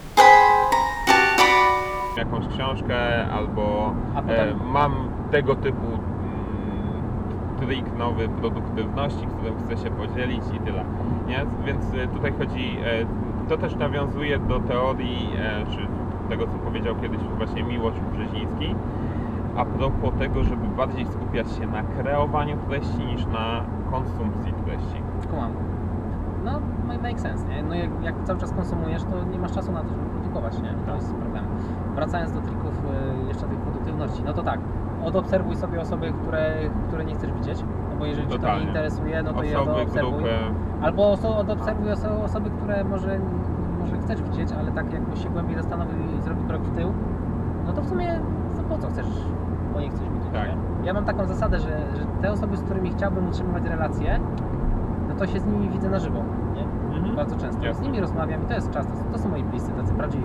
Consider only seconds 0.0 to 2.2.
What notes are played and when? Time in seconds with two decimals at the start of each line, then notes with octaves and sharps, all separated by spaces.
0.17 G#4 C5 G5 B5
0.72 A#5
1.07 F#4 G4 A5
1.38 F#4 D5 B5 D6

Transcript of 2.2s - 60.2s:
jakąś książkę albo potem- mam tego typu mm, trik nowy produktywności, którym chcę się podzielić i tyle. Nie? Więc tutaj chodzi, to też nawiązuje do teorii, e, czy tego co powiedział kiedyś właśnie Miłosz Brzeziński, a propos tego, żeby bardziej skupiać się na kreowaniu treści niż na konsumpcji treści. Kumam. No, ma- make sense, nie? No jak, jak cały czas konsumujesz, to nie masz czasu na to, żeby produkować, nie? To jest problem. Wracając do trików y, jeszcze tej produktywności, no to tak, odobserwuj sobie osoby, które, które nie chcesz widzieć, bo jeżeli Cię to interesuje, no to Osoby, odobserwuj. grupy, Albo oso- odobserwuj oso- osoby, które może, może chcesz widzieć, ale tak jakbyś się głębiej zastanowił i zrobił krok w tył, no to w sumie to po co chcesz po nich coś widzieć, Tak. Ja mam taką zasadę, że, że te osoby, z którymi chciałbym utrzymywać relacje, no to się z nimi widzę na żywo, nie? Mhm. Bardzo często. Jasne. Z nimi rozmawiam i to jest często. To są moi bliscy, tacy prawdziwi